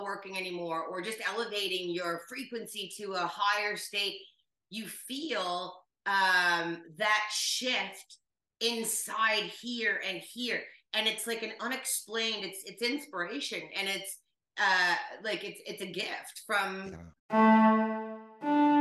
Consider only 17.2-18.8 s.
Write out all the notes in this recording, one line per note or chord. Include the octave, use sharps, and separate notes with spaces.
A3
D4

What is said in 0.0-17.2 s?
working anymore, or just elevating your frequency to a higher state, you feel um, that shift inside here and here and it's like an unexplained it's it's inspiration and it's uh like it's it's a gift from yeah.